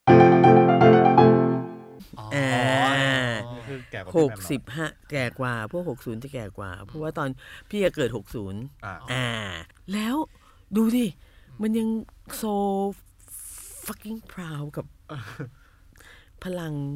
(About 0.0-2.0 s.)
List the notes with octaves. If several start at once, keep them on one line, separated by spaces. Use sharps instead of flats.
C3 F3 A3 G5
G5
G5
C3 F3 A3 G5
G5
F5
C3 F3 A3 F5
F#5
G5
C3 F3 A3 G#5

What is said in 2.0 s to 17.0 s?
อ๋ออ่าคือแก่กว่าหพี่กแหม่มสิบห้าแก่กว่า พวกหกศูนย์จะแก่กว่า เพราะว่าตอนพี่จะเกิดหกศูนย์อ่าอ่าแล้วดูดิมันยังโซ fucking proud กับ พลัง